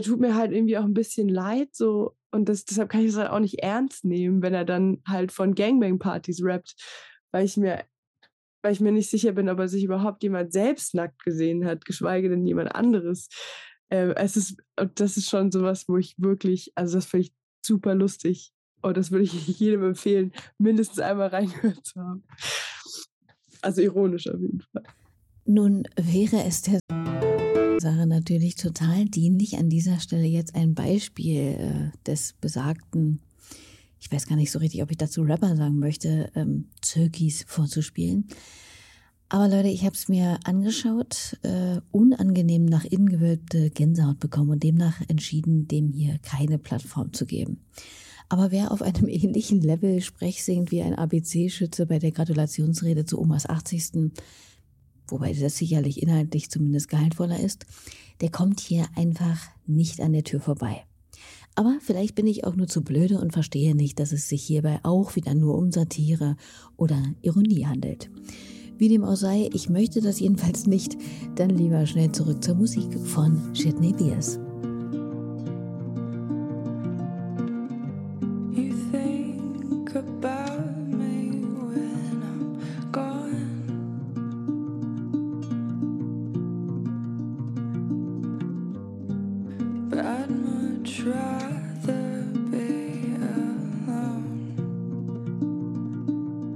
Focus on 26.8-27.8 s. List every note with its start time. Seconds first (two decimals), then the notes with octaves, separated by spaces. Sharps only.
26.90 E3
27.06 C3
27.22 A4
27.38 A4
27.55 E4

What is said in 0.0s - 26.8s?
tut mir halt irgendwie auch ein bisschen leid, so, und das, deshalb kann ich es halt auch nicht ernst nehmen, wenn er dann halt von Gangbang-Partys rappt, weil ich mir, weil ich mir nicht sicher bin, ob er sich überhaupt jemand selbst nackt gesehen hat, geschweige denn jemand anderes. Äh, es ist, das ist schon sowas, wo ich wirklich, also das finde ich super lustig. Und das würde ich jedem empfehlen, mindestens einmal reingehört zu haben. Also ironisch auf jeden Fall. Nun wäre es der